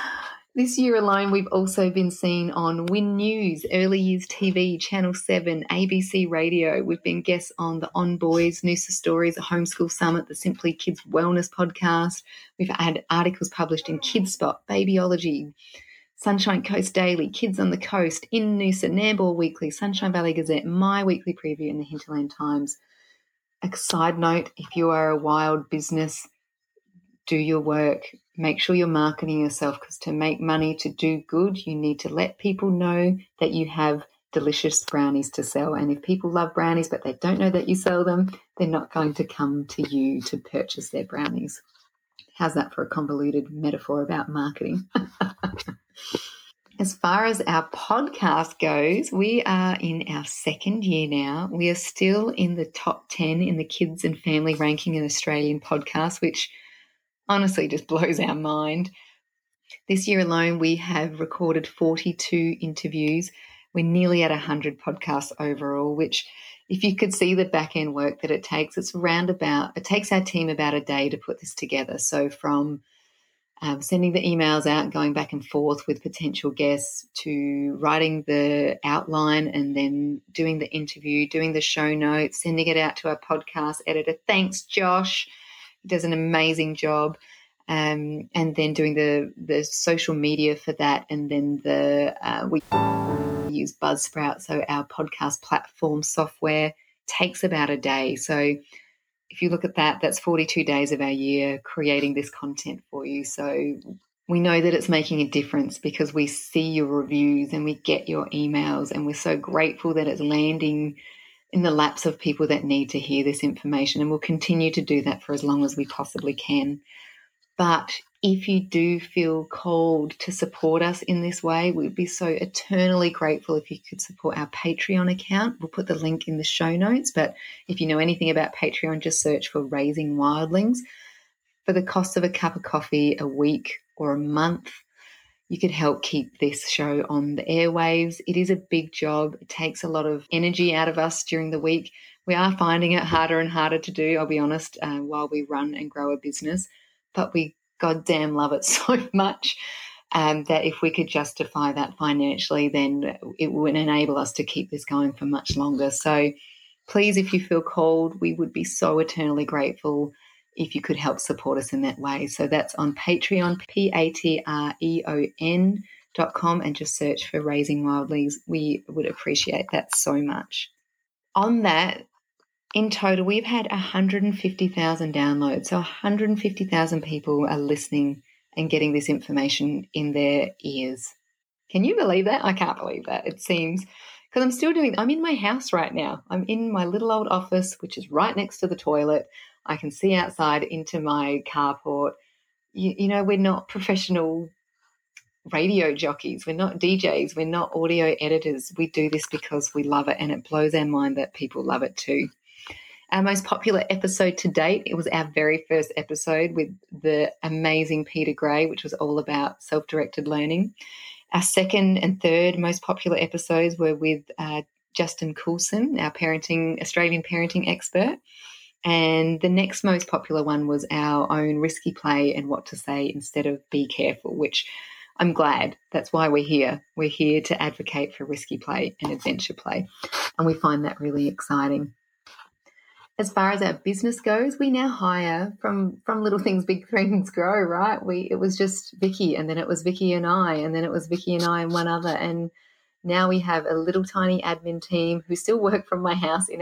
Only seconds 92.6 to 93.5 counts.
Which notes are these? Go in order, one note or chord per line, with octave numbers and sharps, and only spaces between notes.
A2 E3 G3 C#4 A5
F#2 D3 A3